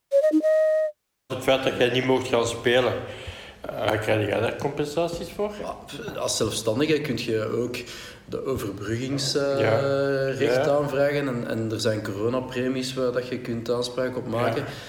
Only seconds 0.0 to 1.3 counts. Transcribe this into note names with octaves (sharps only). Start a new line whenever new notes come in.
C#5
D#5
D#4
D#5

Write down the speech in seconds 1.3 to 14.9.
Het feit dat jij niet mocht gaan spelen, krijg jij daar compensaties voor? Ja, Als zelfstandige kun je ook de overbruggingsrecht. Ja. aanvragen. En, en er zijn coronapremies waar dat je kunt aanspraak op maken.